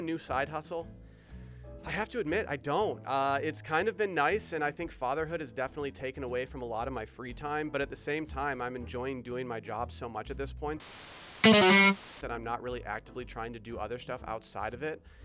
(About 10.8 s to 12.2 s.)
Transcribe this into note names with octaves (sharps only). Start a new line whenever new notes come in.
A3
G#3
F#3
G3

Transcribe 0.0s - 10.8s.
new side hustle? I have to admit, I don't. Uh, it's kind of been nice, and I think fatherhood has definitely taken away from a lot of my free time. But at the same time, I'm enjoying doing my job so much at this point